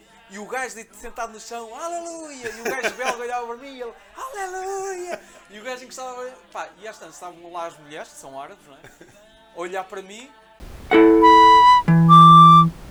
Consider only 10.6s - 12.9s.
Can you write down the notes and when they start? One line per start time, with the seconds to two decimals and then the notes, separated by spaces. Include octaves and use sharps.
10.91 E4 A4 F#5
11.22 B5
11.88 E3
12.09 D6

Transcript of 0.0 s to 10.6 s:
E o gajo sentado no chão, aleluia! E o gajo belga olhava para mim e ele, aleluia! E o gajo encostava, pá, e às tantas estavam lá as mulheres, que são árabes, não é? Olhar para mim,